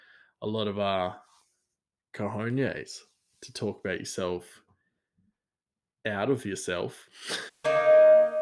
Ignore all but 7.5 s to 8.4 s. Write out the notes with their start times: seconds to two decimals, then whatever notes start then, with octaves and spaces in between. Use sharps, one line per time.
7.64 A#3 D#4 D#5